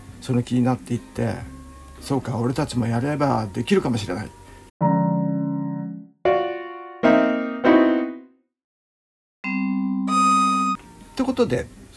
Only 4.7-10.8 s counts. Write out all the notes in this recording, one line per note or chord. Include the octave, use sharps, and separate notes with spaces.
D3 F3 G#3 C#4 A#5
F4 F#4 D5
A#3 C4 D#4 E5
B3 C4 D#4 E4 F#4
G3 B3 C4
D#6